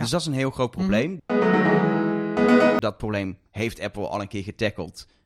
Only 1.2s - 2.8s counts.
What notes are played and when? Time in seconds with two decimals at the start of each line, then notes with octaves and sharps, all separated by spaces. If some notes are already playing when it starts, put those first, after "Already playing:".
1.30 G#3 B3
1.41 F#3 A3
1.54 D#3 F#3
1.65 E3 G#3
2.37 G#3 B3
2.48 G#3 B3
2.60 B3 D#4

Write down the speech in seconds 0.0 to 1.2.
Dus dat is een heel groot probleem.